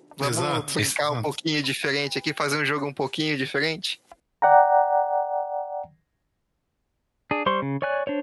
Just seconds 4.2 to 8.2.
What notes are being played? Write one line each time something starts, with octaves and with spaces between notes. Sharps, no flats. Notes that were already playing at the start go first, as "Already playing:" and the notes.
D5 F#5 G5 A#5
D4 G#4
G3 C5 C6 C#6
C#3
C#5 D5 G#5 F#6
D4 C5 C#5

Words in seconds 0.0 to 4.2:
Vamos Exato, brincar um exato. pouquinho diferente aqui, fazer um jogo um pouquinho diferente.